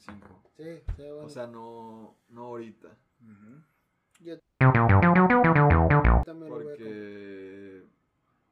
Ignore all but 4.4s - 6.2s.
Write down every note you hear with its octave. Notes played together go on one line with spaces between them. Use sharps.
C3
A#2
G2
F3
F#3
B3
E3
D3
E2
D3
A#1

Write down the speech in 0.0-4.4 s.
5. Sí, se va O sea, no, no ahorita. Yo